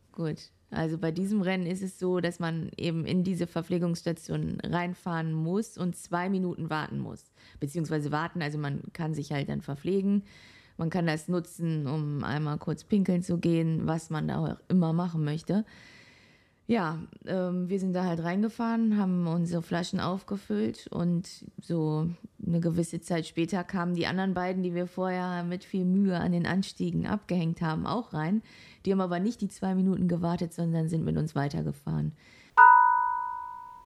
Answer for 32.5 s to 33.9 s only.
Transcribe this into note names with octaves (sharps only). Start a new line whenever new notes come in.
A#5 B5 D#6 F#6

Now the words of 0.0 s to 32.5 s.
gut. Also bei diesem Rennen ist es so, dass man eben in diese Verpflegungsstation reinfahren muss und zwei Minuten warten muss. Beziehungsweise warten, also man kann sich halt dann verpflegen. Man kann das nutzen, um einmal kurz pinkeln zu gehen, was man da auch immer machen möchte. Ja, ähm, wir sind da halt reingefahren, haben unsere Flaschen aufgefüllt und so eine gewisse Zeit später kamen die anderen beiden, die wir vorher mit viel Mühe an den Anstiegen abgehängt haben, auch rein. Die haben aber nicht die zwei Minuten gewartet, sondern sind mit uns weitergefahren.